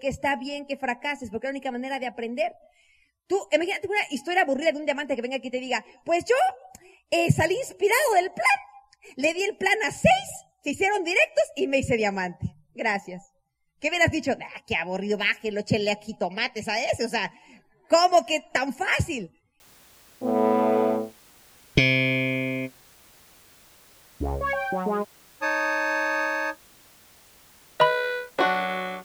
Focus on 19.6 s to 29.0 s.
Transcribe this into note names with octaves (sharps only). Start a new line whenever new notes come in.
A2 A3 B3
C3
C#2
C#5
G5
F#3
G#3
D#4 C#5 A5 D#6
B4 D#5 B5
F#3 D4 F#4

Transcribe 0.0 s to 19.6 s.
que está bien que fracases, porque es la única manera de aprender. Tú, imagínate una historia aburrida de un diamante que venga aquí y te diga, pues yo eh, salí inspirado del plan, le di el plan a seis, se hicieron directos y me hice diamante. Gracias. ¿Qué hubieras dicho? Ah, qué aburrido, bájelo, échele aquí tomates a ese. O sea, ¿Cómo que tan fácil?